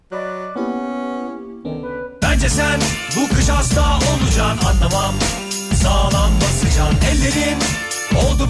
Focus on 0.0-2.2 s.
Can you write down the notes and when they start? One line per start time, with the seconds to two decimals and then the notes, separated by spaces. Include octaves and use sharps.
0.12 F#3 D5 D#5 B5 F#6
0.56 A#3 B3 C#4 E4 G4
1.64 C2 D3 D#3 B3 C#4
1.83 B4